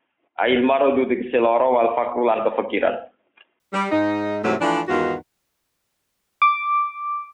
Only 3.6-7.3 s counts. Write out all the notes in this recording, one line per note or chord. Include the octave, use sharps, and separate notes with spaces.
G3
G#2 D#4
G#2 C3 E3 F#3 A3
E3 F3 A3 D4
E2 G#2 D#3 B3 F4 F#4
D6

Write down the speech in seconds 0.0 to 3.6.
Ail maradu dikse lara wal fakru lan kepikiran.